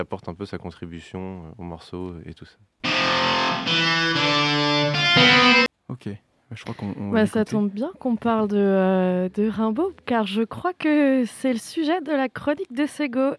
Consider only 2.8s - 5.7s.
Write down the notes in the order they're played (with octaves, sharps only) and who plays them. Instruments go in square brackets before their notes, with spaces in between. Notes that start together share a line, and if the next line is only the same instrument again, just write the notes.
[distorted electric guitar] C3 F3
E3
D3 D4
F4
[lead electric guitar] B3 [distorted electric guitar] C4